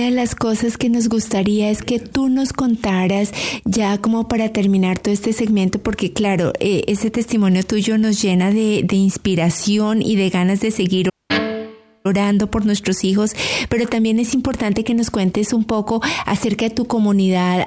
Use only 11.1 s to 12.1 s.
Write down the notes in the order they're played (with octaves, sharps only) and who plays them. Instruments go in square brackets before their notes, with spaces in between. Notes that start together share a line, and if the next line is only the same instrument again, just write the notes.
[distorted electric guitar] G2 [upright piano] A3